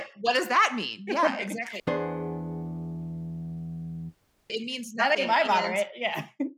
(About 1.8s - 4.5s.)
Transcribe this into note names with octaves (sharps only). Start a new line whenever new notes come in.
E2 B3 D4 G#4 C5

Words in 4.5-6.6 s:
It means that nothing. ain't my moderate. Yeah.